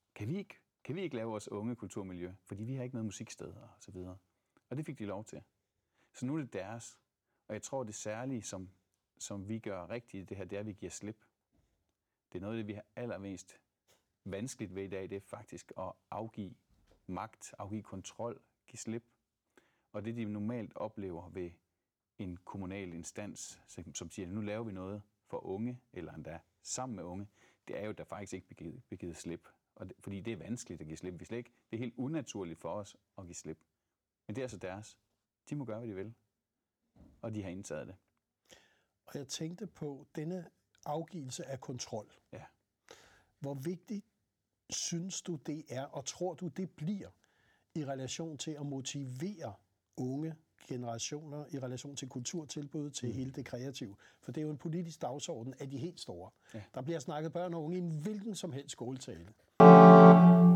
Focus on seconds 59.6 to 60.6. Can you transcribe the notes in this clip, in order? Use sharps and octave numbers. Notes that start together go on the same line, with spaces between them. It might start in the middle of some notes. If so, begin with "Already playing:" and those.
Already playing: D3 F3 A3 C#4 G4